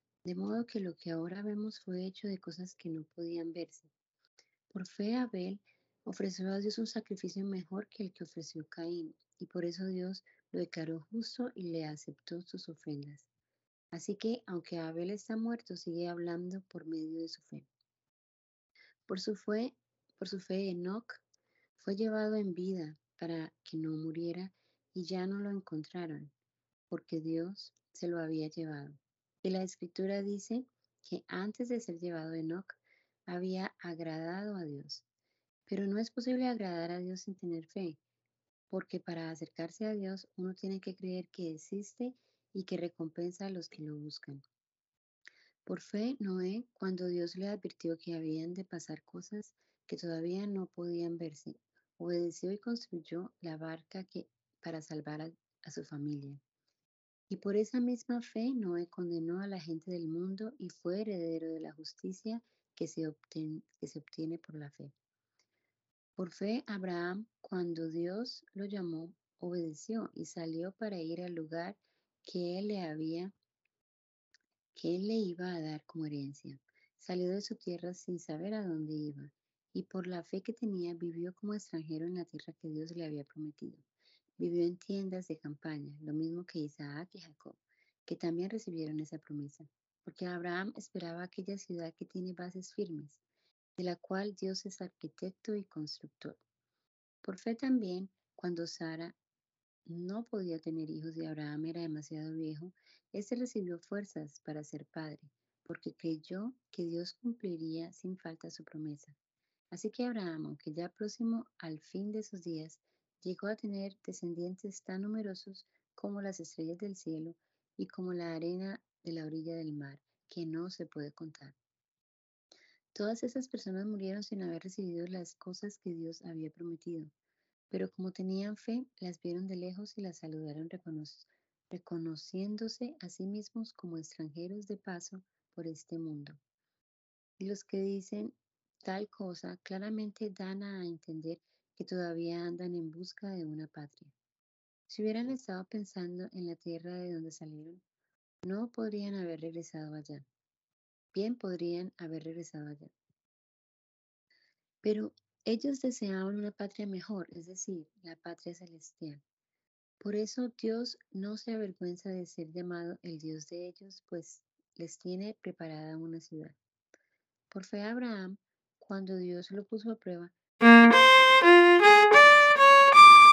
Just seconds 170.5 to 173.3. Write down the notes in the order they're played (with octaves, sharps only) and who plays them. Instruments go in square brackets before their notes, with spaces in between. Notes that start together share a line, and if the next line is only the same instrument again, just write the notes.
[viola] A#3
C5
F4
G#4
D5
C#5
D6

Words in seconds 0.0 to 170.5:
de modo que lo que ahora vemos fue hecho de cosas que no podían verse. Por fe Abel ofreció a Dios un sacrificio mejor que el que ofreció Caín, y por eso Dios lo declaró justo y le aceptó sus ofrendas. Así que, aunque Abel está muerto, sigue hablando por medio de su fe. Por su fe, por su fe Enoch fue llevado en vida para que no muriera y ya no lo encontraron, porque Dios se lo había llevado. Y la escritura dice que antes de ser llevado Enoch había agradado a Dios. Pero no es posible agradar a Dios sin tener fe, porque para acercarse a Dios uno tiene que creer que existe y que recompensa a los que lo buscan. Por fe, Noé, cuando Dios le advirtió que habían de pasar cosas que todavía no podían verse, obedeció y construyó la barca que para salvar a, su familia. Y por esa misma fe Noé condenó a la gente del mundo y fue heredero de la justicia que se, que se obtiene por la fe. Por fe Abraham, cuando Dios lo llamó, obedeció y salió para ir al lugar que él le había, que él le iba a dar como herencia. Salió de su tierra sin saber a dónde iba, y por la fe que tenía vivió como extranjero en la tierra que Dios le había prometido. Vivió en tiendas de campaña, lo mismo que Isaac y Jacob, que también recibieron esa promesa, porque Abraham esperaba aquella ciudad que tiene bases firmes, de la cual Dios es arquitecto y constructor. Por fe también, cuando Sara no podía tener hijos y Abraham era demasiado viejo, éste recibió fuerzas para ser padre, porque creyó que Dios cumpliría sin falta su promesa. Así que Abraham, aunque ya próximo al fin de sus días, llegó a tener descendientes tan numerosos como las estrellas del cielo y como la arena de la orilla del mar, que no se puede contar. Todas esas personas murieron sin haber recibido las cosas que Dios había prometido, pero como tenían fe, las vieron de lejos y las saludaron reconociéndose a sí mismos como extranjeros de paso por este mundo. Y los que dicen tal cosa claramente dan a entender que todavía andan en busca de una patria. Si hubieran estado pensando en la tierra de donde salieron, no podrían haber regresado allá. Bien podrían haber regresado allá. Pero ellos deseaban una patria mejor, es decir, la patria celestial. Por eso Dios no se avergüenza de ser llamado el Dios de ellos, pues les tiene preparada una ciudad. Por fe Abraham, cuando Dios lo puso a prueba,